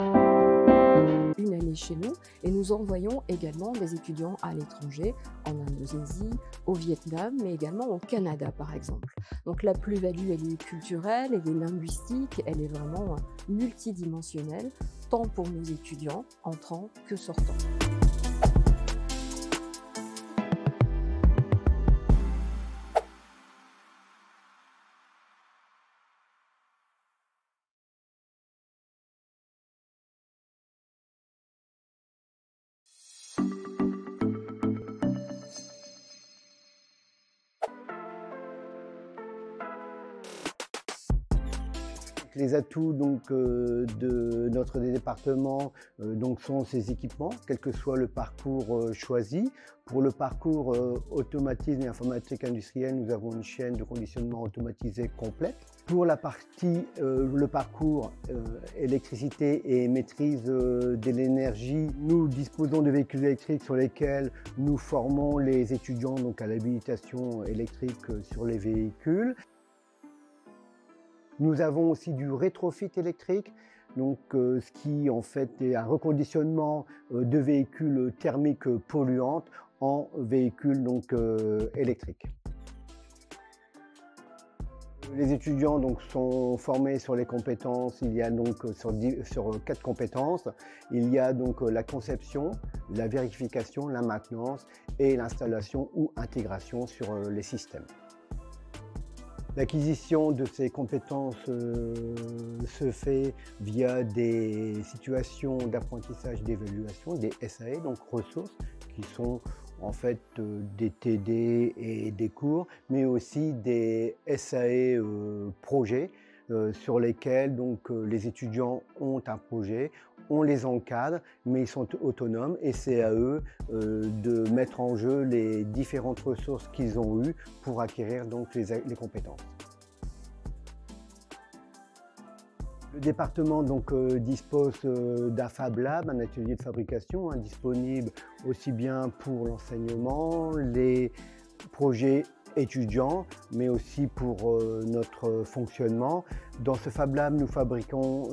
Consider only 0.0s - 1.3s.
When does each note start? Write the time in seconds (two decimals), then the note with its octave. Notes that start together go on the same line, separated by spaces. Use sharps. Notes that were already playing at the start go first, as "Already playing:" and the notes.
Already playing: G3
0.14 C4 E4 G4
0.41 G3
0.68 C4 E4 G4
0.95 D#3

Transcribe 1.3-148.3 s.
une année chez nous. Et nous envoyons également des étudiants à l'étranger, en Indonésie, au Vietnam, mais également au Canada, par exemple. Donc la plus-value, elle est culturelle, elle est linguistique, elle est vraiment multidimensionnelle, tant pour nos étudiants entrants que sortants. Les atouts euh, de notre département euh, sont ces équipements, quel que soit le parcours euh, choisi. Pour le parcours automatisme et informatique industrielle, nous avons une chaîne de conditionnement automatisée complète. Pour la partie, le parcours électricité et maîtrise de l'énergie, nous disposons de véhicules électriques sur lesquels nous formons les étudiants donc, à l'habilitation électrique sur les véhicules. Nous avons aussi du rétrofit électrique, donc euh, ce qui en fait est un reconditionnement euh, de véhicules thermiques polluantes en véhicules donc euh, électriques. Les étudiants donc sont formés sur les compétences. Il y a donc sur, sur quatre compétences. Il y a donc la conception, la vérification, la maintenance et l'installation ou intégration sur les systèmes. L'acquisition de ces compétences euh, se fait via des situations d'apprentissage d'évaluation, des SAE, donc ressources, qui sont en fait euh, des TD et des cours, mais aussi des SAE euh, projets sur lesquels donc les étudiants ont un projet, on les encadre, mais ils sont autonomes et c'est à eux de mettre en jeu les différentes ressources qu'ils ont eues pour acquérir donc les, compétences. Le département euh, dispose euh, d'un Fab Lab, un atelier de fabrication, hein, disponible aussi bien pour l'enseignement, les projets étudiants, mais aussi pour euh, notre fonctionnement. Dans ce Fab Lab, nous fabriquons